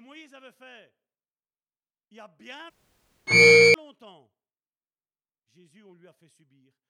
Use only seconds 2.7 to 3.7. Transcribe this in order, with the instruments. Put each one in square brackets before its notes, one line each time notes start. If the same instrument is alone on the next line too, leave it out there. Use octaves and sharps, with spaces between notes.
[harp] A#2 F3 [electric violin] C#7 D7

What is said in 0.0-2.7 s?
Moïse avait fait, il y a bien